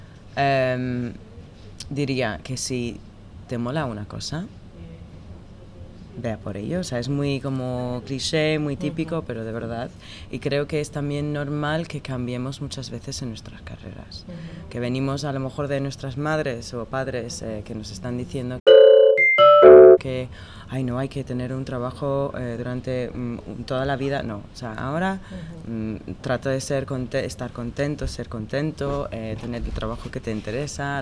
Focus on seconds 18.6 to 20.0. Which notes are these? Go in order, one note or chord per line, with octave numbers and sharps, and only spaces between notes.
A4 C5 C#5 F#7
C7
D5 E6 F#7
F#4 A4 C5 E5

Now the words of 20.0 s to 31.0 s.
que, ay, no, hay que tener un trabajo eh, durante mm, toda la vida. No, o sea, ahora mm, trato de ser estar contento, ser contento, eh, tener el trabajo que te interesa,